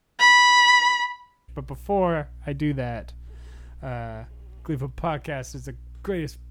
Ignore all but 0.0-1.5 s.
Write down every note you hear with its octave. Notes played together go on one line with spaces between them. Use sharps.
B5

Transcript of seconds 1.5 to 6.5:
But before I do that, uh, Cleveland podcast is the greatest.